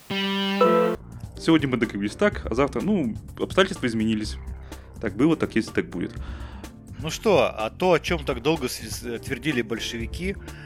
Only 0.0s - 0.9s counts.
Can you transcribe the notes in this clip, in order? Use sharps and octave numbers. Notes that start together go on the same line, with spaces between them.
G3
F3 A3 B4 E6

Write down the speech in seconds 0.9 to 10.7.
Сегодня мы договорились так, а завтра, ну, обстоятельства изменились. Так было, так есть, так будет. Ну что, а то, о чем так долго твердили большевики,